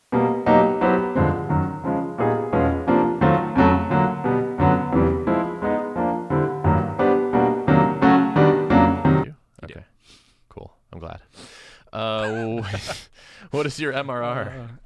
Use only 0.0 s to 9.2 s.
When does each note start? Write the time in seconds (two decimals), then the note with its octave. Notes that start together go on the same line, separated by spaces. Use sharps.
0.12 B2 G3 A#3
0.46 B2 F#3 A#3 D#4 G4
0.81 F#3 B3 E4 G4 C5
1.15 G2 D3 F3 G#3 C4
1.49 F#2 D#3 F#3
1.84 C#3 F3 G#3
2.18 A#2 G3 B3 D#4 G#4
2.53 E2 B2 G#3 C#4 F4
2.87 C3 F3 A#3 D4 F4
3.21 D#3 F#3 A3 C4 F4
3.55 F2 C#3 F#3 A3
3.90 D3 F#3 A#3
4.24 B2 G3 B3
4.58 F#2 D3 F#3 B3
4.93 E2 C3 E3 G3
5.27 F3 G#3 C4 E4
5.62 G#3 B3 D#4
5.96 F3 A#3 D4
6.30 D3 G3 C4 E4
6.64 G2 D#3 F#3 A#3
6.98 G3 B3 D4 G4 C5
7.33 B2 G3 A#3 D4 F#4
7.67 C3 D#3 F#3 A#3 D4
8.01 C#3 F#3 A3 C#4 F#4
8.36 D#3 G3 B3 D4 F#4
8.70 F2 C#3 F#3 A#3 D4
9.04 C3 D#3 F#3